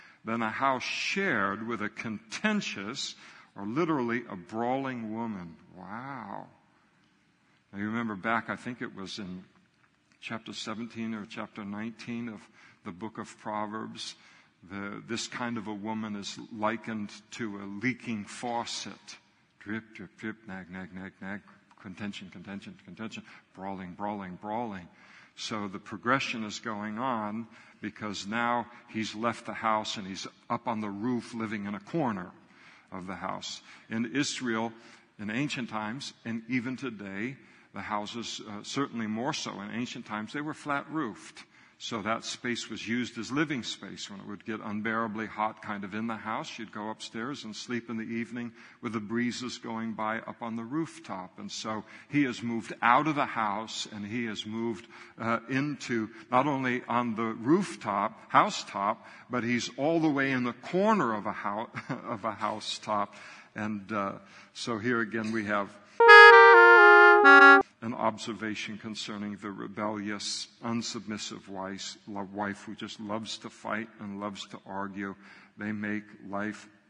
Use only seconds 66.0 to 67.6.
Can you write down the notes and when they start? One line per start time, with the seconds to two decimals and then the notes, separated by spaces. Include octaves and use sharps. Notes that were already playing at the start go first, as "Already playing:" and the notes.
Already playing: A#4
66.08 G#4
66.32 G4
66.54 F4
66.78 G#4
67.24 C#4 G4
67.40 C#4